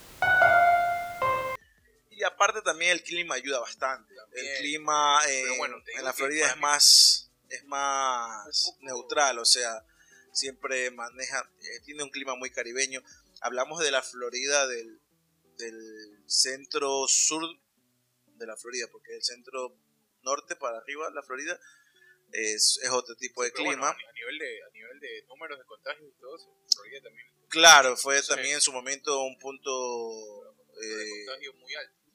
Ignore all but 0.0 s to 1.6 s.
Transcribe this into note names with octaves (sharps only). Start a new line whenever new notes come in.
F#5
F5
C5